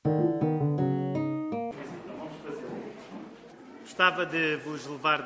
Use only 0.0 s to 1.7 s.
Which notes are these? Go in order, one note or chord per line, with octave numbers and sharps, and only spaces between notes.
D3 D#3
F3
E3
D#3 B3
D3
C#3 F#3
D#4
A#3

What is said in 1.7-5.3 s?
visitam. Vamos fazê-lo. Gostava de vos levar